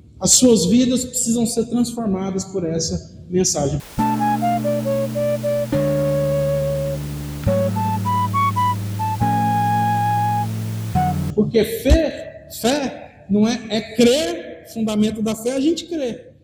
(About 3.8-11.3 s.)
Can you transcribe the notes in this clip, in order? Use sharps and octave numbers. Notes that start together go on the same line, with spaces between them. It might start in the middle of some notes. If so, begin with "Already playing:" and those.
B2 A3 D4 A5
G#5
F5
D5
C#5
D5
D5
D2 D3 G#3 D4 C#5
G#2 F#3 A3 C#5
A5
B5
C#6
B5
A5
A2 F3 A3 C#4 G#5
F2 D3 F#3 F#5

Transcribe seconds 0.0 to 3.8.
as suas vidas precisam ser transformadas por essa mensagem.